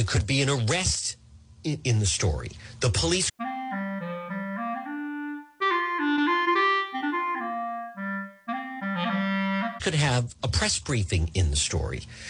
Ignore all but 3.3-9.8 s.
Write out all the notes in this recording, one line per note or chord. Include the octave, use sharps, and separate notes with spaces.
A#3
C4
G3
F3
G3
A#3
C4
D4
G4
F4
D4
D4
F4
F4
G4
C4
D4
F4
C4
A#3
G3
A#3
C4
G3
F3
A#3
G3
A#3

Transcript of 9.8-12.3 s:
could have a press briefing in the story.